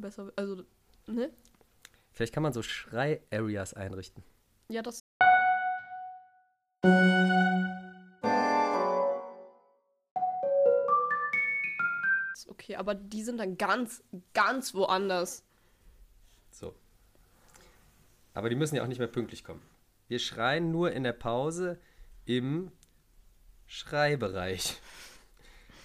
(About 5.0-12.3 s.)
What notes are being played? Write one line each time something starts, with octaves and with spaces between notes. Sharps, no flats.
F#5
F#3 F#5
G#3 A#3 B3 D4 G4 C5 A5 D6
F#3 B5
F#5
C#5
B4
D6
A6
C#7
D#7
F6
G6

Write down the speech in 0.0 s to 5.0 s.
besser. Also, ne? Vielleicht kann man so Schrei-Areas einrichten. Ja, das